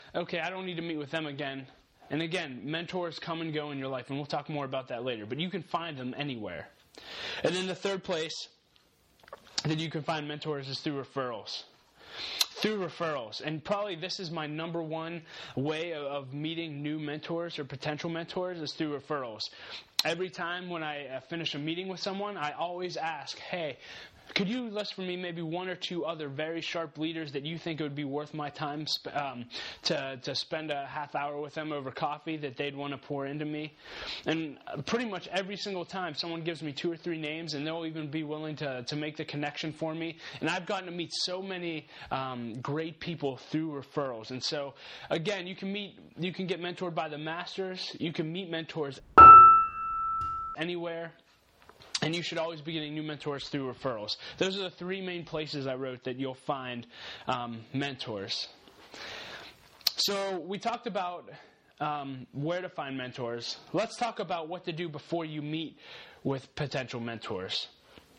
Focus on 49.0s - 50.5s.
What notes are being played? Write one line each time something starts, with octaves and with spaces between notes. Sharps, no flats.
E6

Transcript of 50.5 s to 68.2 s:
anywhere. And you should always be getting new mentors through referrals. Those are the three main places I wrote that you'll find um, mentors. So we talked about um, where to find mentors. Let's talk about what to do before you meet with potential mentors.